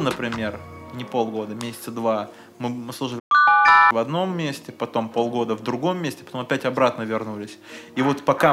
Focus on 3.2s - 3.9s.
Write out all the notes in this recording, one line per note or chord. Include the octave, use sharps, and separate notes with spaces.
D6 F#6
G#5
B5 E6 A6 D7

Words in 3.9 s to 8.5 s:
в одном месте, потом полгода в другом месте, потом опять обратно вернулись. И вот пока